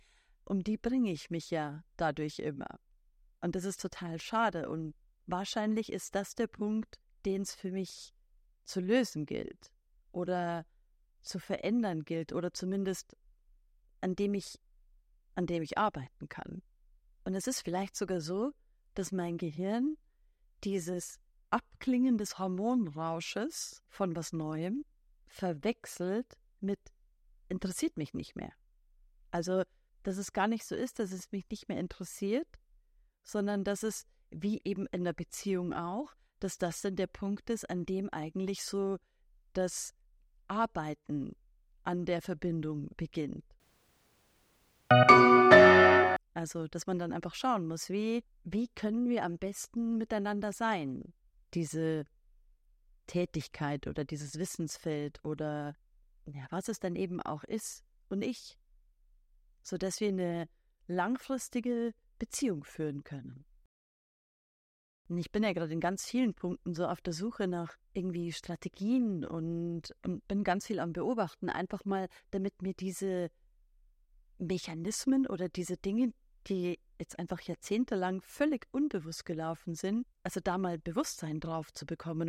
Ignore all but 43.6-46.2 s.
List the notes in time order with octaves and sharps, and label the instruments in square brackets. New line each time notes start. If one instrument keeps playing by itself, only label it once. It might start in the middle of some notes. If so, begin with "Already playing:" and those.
[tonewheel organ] B2 D#5 F#5
[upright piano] B3 D6 C#7 [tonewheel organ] F#4
[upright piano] F#2 D#5 A6